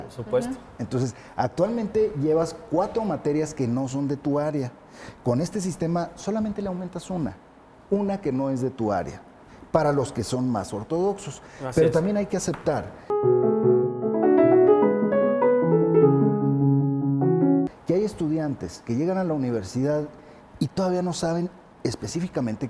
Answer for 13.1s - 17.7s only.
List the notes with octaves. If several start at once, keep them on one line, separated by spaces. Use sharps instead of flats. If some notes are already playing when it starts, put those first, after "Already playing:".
Already playing: G#4
B2
A3
B2
B2
A3
E4
D4 F#4
B2 E4
F#4
D4 G#4
G#3 B4
G#3
C#5
B3
B3 B4
E3
A4
E3
A4
C#3 G#4
G#3
C#3
C#3
C#3
C#3
E3 F#4
C#4